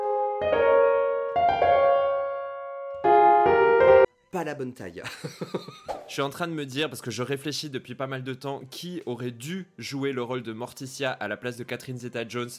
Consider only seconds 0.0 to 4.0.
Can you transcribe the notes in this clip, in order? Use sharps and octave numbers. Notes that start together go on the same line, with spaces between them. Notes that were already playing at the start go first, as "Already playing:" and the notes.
Already playing: G#4 C5
D#5
A#4 C#5
F5
G5
C#5 F5
F4 G#4
G4 A#4
C5
G4 A#4